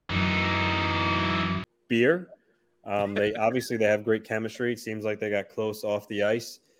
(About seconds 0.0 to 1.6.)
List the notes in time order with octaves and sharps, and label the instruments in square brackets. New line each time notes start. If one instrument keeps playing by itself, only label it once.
[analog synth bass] F#2 [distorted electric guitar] E3 D#4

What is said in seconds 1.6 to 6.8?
beer. Um, they obviously they have great chemistry. It seems like they got close off the ice,